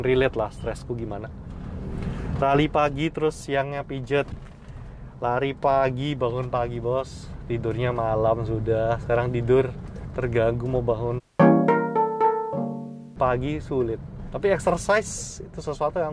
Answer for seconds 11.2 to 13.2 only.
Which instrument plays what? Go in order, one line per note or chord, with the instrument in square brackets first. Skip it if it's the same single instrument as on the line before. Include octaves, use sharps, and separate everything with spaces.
[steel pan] E3 G3 A#3 C#4 C#5
A#4
A4
A4
A#4
D3 G3 A#3 C#5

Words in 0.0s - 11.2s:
relate lah stresku gimana. Rally pagi terus siangnya pijet. Lari pagi bangun pagi bos. Tidurnya malam sudah sekarang tidur. Terganggu mau bangun